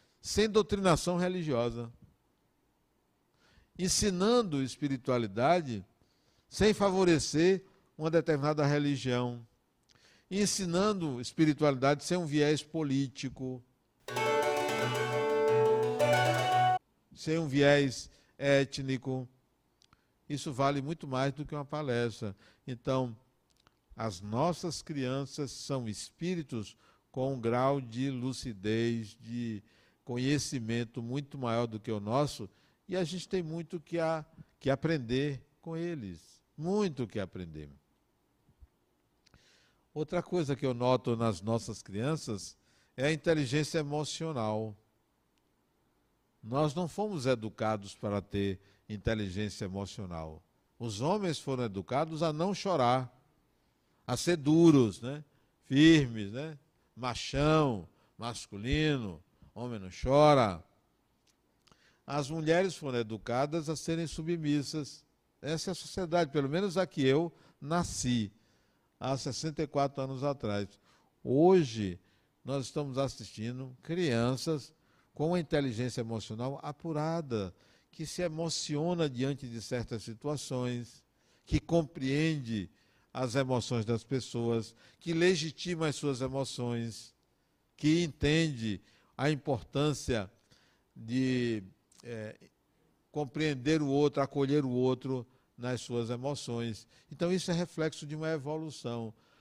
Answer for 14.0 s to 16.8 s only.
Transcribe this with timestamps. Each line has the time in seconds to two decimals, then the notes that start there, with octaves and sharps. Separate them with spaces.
14.08 B2
14.16 A3 A4
14.26 D4
14.43 D4 F#4
14.57 D4 F#4
14.69 A3 A4
14.78 B2 D4 D5
14.95 B2 A3 A4
15.12 D4
15.29 D4
15.48 B2
15.65 B2
15.83 B3
15.99 B2 D4 D5
16.13 B2 F#4 F#5
16.25 E4 E5
16.34 D4
16.38 F#4 F#5
16.52 B2